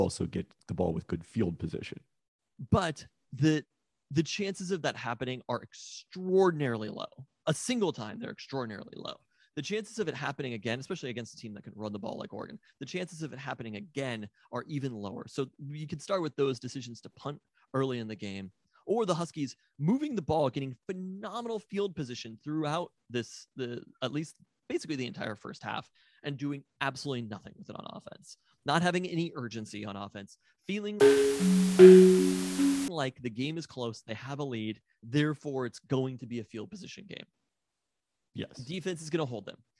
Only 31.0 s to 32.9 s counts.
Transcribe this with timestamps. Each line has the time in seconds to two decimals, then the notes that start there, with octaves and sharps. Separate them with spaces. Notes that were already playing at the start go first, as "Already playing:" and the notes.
31.01 C#4 G#4
31.40 F#3
31.79 F#3 F#4
32.18 C#4
32.59 C#4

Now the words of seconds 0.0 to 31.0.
also get the ball with good field position. But the the chances of that happening are extraordinarily low. A single time, they're extraordinarily low. The chances of it happening again, especially against a team that can run the ball like Oregon, the chances of it happening again are even lower. So you can start with those decisions to punt early in the game, or the Huskies moving the ball, getting phenomenal field position throughout this, the at least basically the entire first half and doing absolutely nothing with it on offense, not having any urgency on offense, feeling